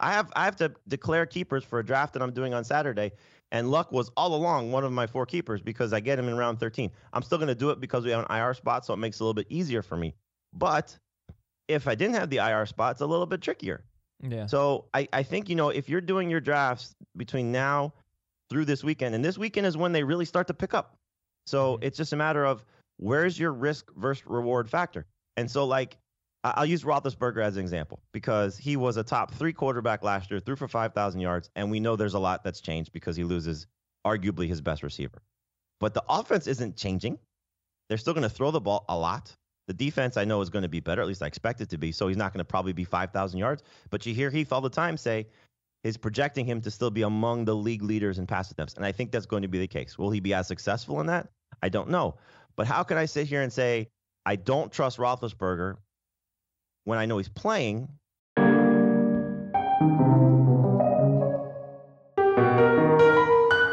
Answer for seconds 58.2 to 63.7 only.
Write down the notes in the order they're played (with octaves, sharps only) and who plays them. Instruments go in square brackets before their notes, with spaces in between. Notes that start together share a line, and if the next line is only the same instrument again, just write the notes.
[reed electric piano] D3 G3 A#3 D5 G#6
[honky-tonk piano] G5
D#3
C3
E4
C3
B2
G3
D#5
C#3
C#5
[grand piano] G4
B2
A#4
D#3
A#4
B5
F#6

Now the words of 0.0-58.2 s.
I have I have to declare keepers for a draft that I'm doing on Saturday, and Luck was all along one of my four keepers because I get him in round 13. I'm still going to do it because we have an IR spot, so it makes it a little bit easier for me. But if I didn't have the IR spot, it's a little bit trickier. Yeah. So I, I think, you know, if you're doing your drafts between now through this weekend, and this weekend is when they really start to pick up. So Mhm. it's just a matter of where's your risk versus reward factor. And so, like, I'll use Roethlisberger as an example because he was a top three quarterback last year, threw for 5,000 yards, and we know there's a lot that's changed because he loses arguably his best receiver. But the offense isn't changing. They're still going to throw the ball a lot. The defense, I know, is going to be better. At least I expect it to be. So he's not going to probably be 5,000 yards. But you hear Heath all the time say is projecting him to still be among the league leaders in pass attempts. And I think that's going to be the case. Will he be as successful in that? I don't know. But how can I sit here and say I don't trust Roethlisberger when I know he's playing